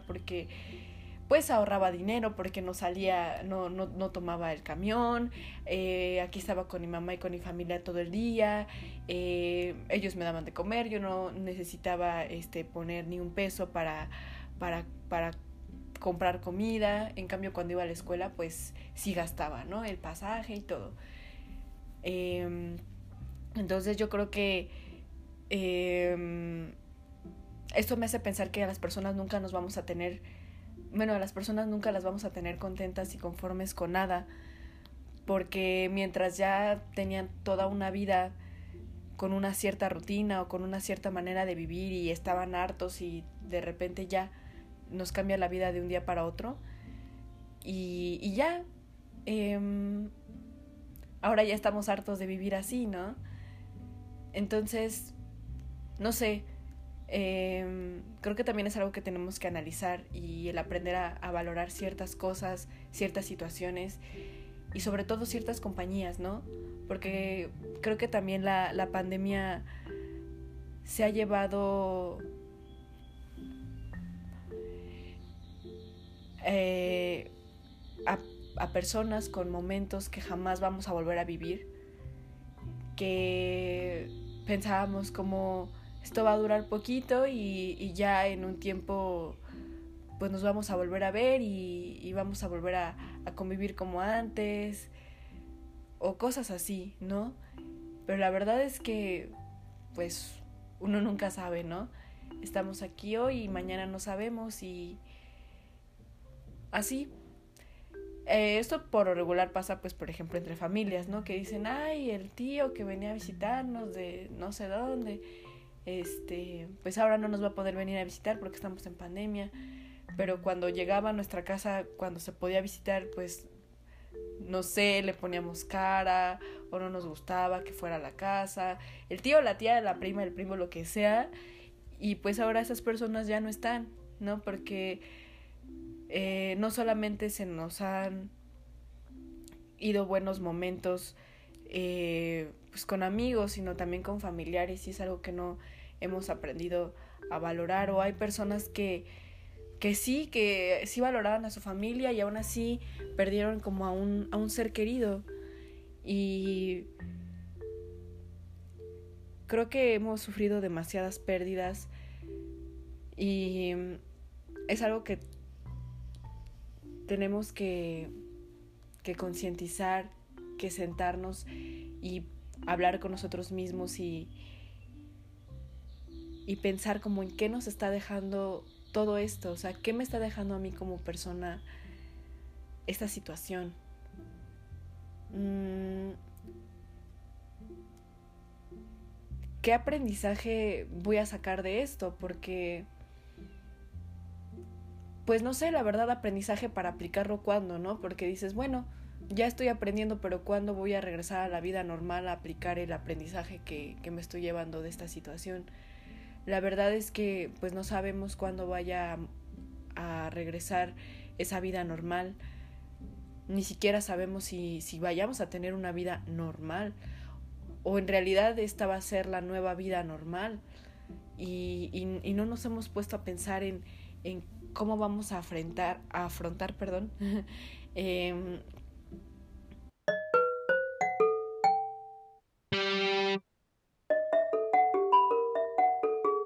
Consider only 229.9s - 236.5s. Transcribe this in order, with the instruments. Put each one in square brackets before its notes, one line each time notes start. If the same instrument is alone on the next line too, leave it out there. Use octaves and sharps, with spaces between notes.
[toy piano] D#5
B4
C5
F#5
A4
G5
[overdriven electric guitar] G3 G4
[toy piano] D#5
E5
A4
F#5
G4
B5
A#4
E5
F#5
A4
G#4